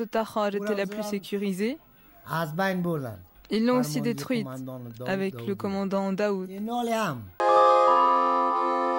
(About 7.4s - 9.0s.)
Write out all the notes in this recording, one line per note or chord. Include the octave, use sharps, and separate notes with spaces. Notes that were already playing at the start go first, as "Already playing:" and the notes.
Already playing: F4 G#4 C5 D#5 G#5
D6
D#6
C4 F4 A4 B5
C4 F4 A4